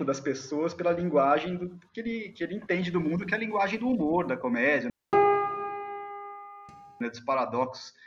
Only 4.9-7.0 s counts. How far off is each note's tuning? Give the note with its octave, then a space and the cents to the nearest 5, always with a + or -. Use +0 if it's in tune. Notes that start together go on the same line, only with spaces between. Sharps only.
G#4 -45